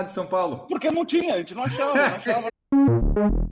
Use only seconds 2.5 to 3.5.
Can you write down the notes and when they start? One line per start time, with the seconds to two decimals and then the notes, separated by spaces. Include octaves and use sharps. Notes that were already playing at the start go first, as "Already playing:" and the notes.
2.72 C#4
2.88 A#2
3.01 D1
3.16 G#3
3.29 E1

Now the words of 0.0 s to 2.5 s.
de São Paulo. Porque não tinha, a gente não achava, não achava,